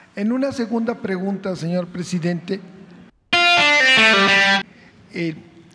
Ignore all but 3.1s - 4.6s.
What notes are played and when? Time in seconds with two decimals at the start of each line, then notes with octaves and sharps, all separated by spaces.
3.33 F4
3.57 D4
3.80 C4
3.97 A3
4.13 G3
4.28 G3